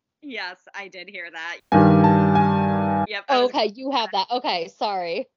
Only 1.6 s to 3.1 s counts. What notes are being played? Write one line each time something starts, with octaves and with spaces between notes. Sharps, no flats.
G2 D#3 G3 G#5
A5
G#5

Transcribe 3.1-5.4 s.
Yep. Okay, you have that. Okay, sorry.